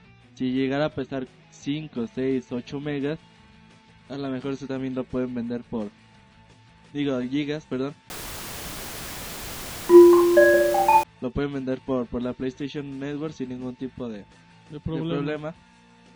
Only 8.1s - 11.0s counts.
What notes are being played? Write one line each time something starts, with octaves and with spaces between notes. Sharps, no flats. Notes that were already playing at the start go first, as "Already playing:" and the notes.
F4
C6
D5
C#5
G5
A5